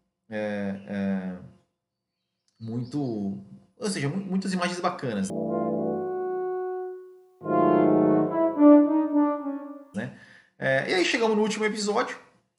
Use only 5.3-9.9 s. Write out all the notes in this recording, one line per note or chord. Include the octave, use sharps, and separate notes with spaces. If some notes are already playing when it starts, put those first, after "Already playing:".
Already playing: G2 E3 A3
F4
F#4
G#2 D#3 F#3 A3 F4
F#4
E4
D4
D#4
D4
C#4